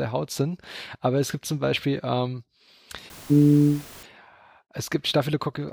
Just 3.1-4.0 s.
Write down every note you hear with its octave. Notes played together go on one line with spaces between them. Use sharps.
D3